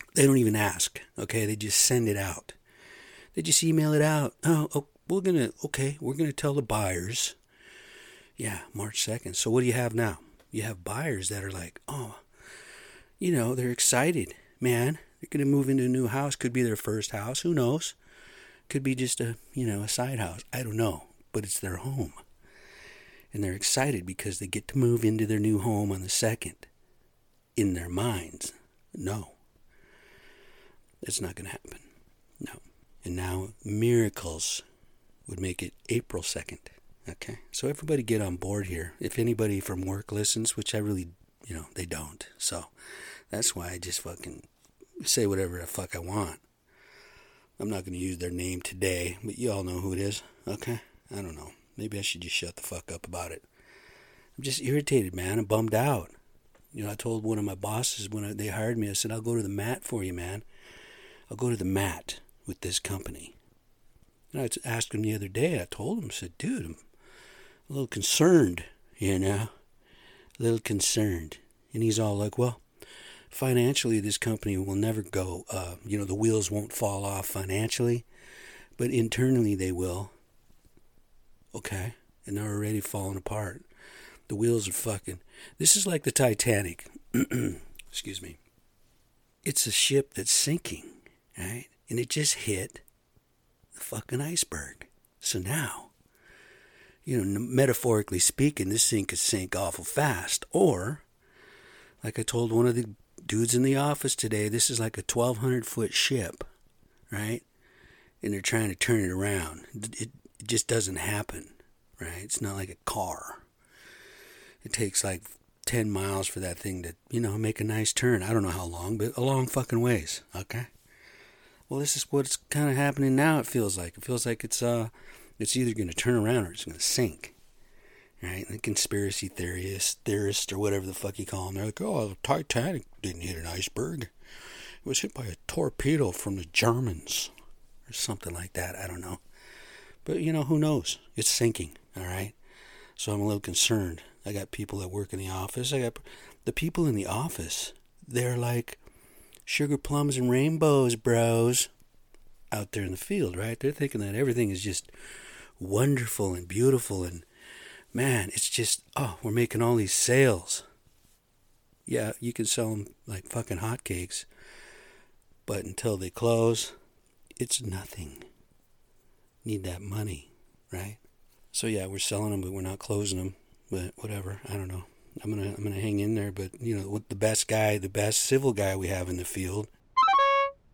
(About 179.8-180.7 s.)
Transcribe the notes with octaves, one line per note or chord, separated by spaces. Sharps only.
C6
E6
G5
C#6
C#5